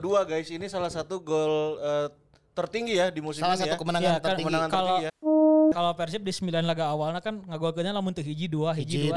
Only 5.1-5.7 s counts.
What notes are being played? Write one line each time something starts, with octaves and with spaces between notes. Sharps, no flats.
D#4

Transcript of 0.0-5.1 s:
guys. Ini salah satu gol eh, tertinggi ya di musim Salah ini satu ya. kemenangan Ya, kan, tertinggi. Kemenangan kalau tertinggi ya.